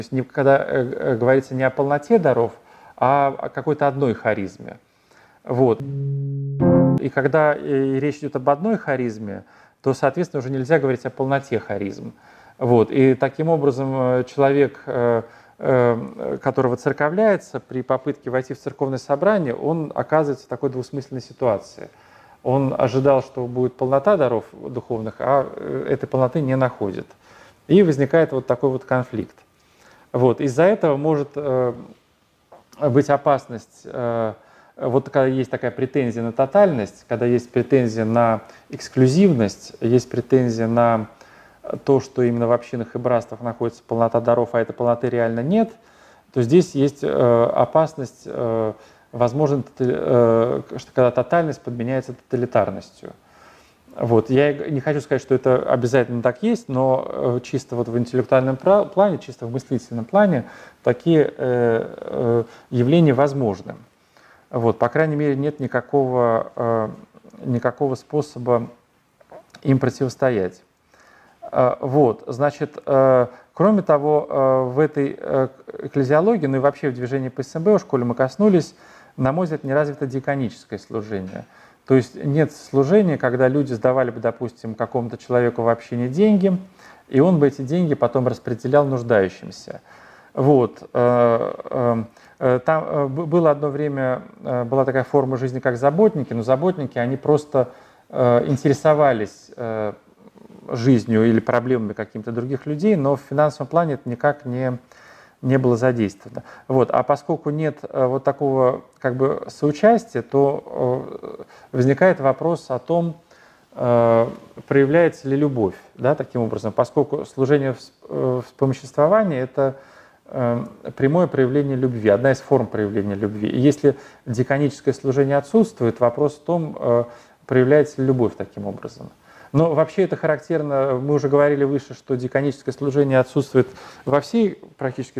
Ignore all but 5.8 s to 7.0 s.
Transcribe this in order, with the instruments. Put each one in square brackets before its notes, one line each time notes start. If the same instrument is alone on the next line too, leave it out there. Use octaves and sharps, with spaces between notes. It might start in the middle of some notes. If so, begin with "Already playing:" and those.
Already playing: [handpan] C#3
[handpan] C#3 [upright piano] F3 C4 F4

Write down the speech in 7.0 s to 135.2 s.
И когда речь идет об одной харизме, то, соответственно, уже нельзя говорить о полноте харизм. Вот. И таким образом человек, которого церковляется, при попытке войти в церковное собрание, он оказывается в такой двусмысленной ситуации– он ожидал, что будет полнота даров духовных, а э, этой полноты не находит. И возникает вот такой вот конфликт. Вот. Из-за этого может э, быть опасность, э, вот когда есть такая претензия на тотальность, когда есть претензия на эксклюзивность, есть претензия на то, что именно в общинах и братствах находится полнота даров, а этой полноты реально нет, то здесь есть э, опасность э, возможно, э, что когда тотальность подменяется тоталитарностью. Вот. Я не хочу сказать, что это обязательно так есть, но э, чисто вот в интеллектуальном плане, чисто в мыслительном плане такие э, явления возможны. Вот. По крайней мере, нет никакого, никакого способа им противостоять. Вот, значит, кроме того, в этой экклезиологии, ну и вообще в движении по СМБ, в школе мы коснулись, на мой взгляд, не развито диконическое служение. То есть нет служения, когда люди сдавали бы, допустим, какому-то человеку в общине деньги, и он бы эти деньги потом распределял нуждающимся. Вот. Э, э, э, там было одно время, была такая форма жизни, как заботники, но заботники, они просто интересовались жизнью или проблемами каких-то других людей, но в финансовом плане это никак не, не было задействовано. Вот. А поскольку нет вот такого как бы соучастия, то возникает вопрос о том, проявляется ли любовь да, таким образом, поскольку служение вспомоществования– это Э, прямое проявление любви, одна из форм проявления любви. И если диконическое служение отсутствует, вопрос в том, э, проявляется ли любовь таким образом. Но вообще это характерно, мы уже говорили выше, что диконическое служение отсутствует во всей практически